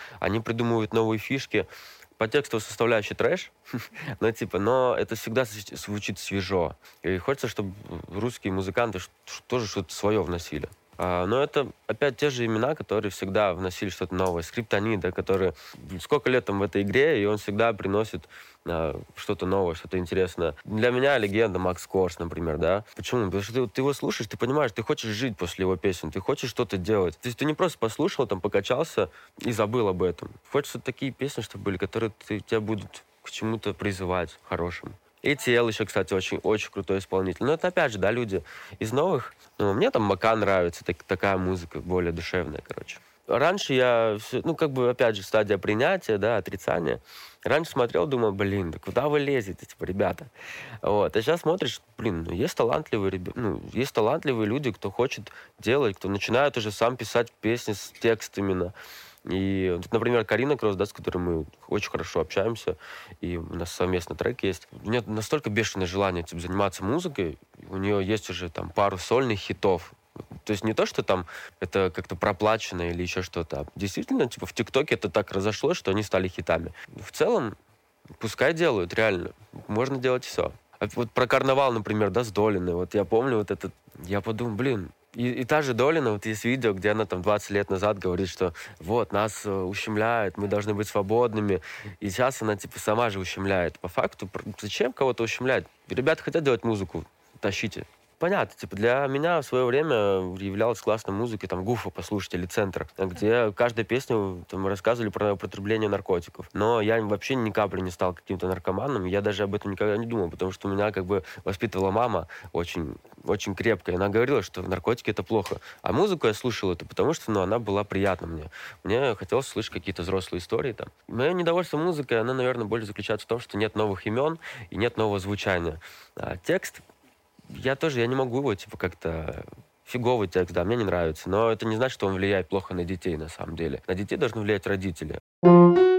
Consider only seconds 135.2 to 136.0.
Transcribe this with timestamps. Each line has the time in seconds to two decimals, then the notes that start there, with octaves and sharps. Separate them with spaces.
135.44 F3 F4
135.76 F#4